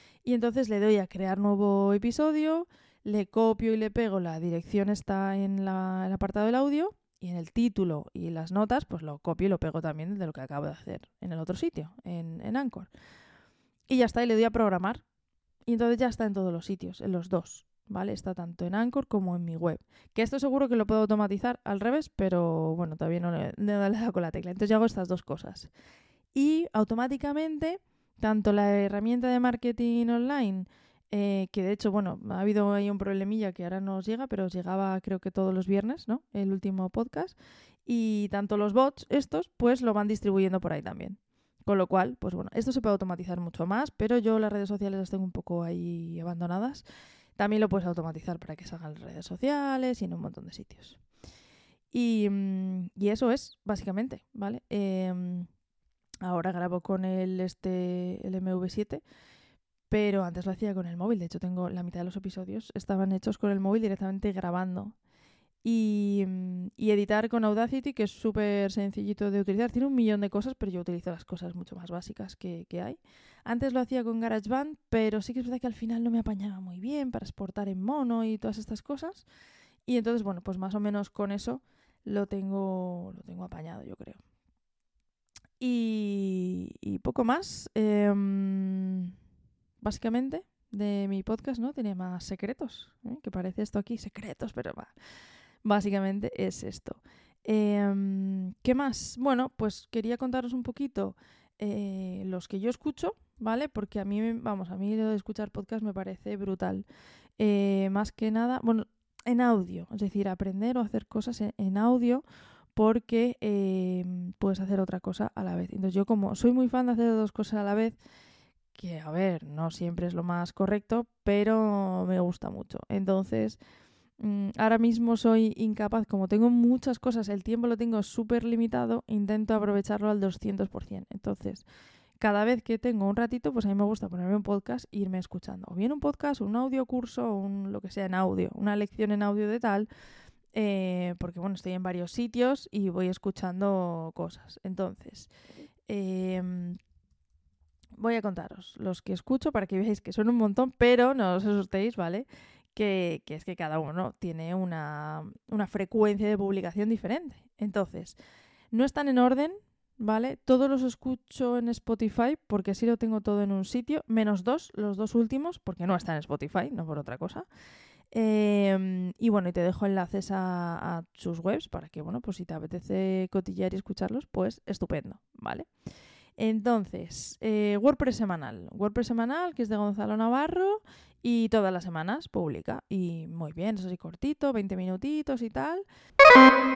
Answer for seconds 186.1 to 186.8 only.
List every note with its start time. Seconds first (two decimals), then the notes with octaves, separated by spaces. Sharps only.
186.19 C#5
186.25 D#5
186.30 B4
186.35 C4